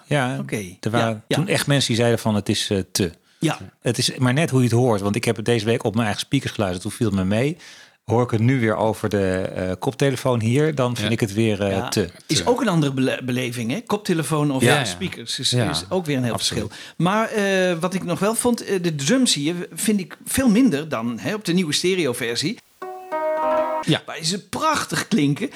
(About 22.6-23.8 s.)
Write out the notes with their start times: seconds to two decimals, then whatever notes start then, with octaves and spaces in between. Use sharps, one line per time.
22.82 F#4
23.12 D#4
23.37 D#4
23.42 C4
23.51 E4
23.57 D#4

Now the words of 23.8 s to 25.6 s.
Ja. Waar ze prachtig klinken.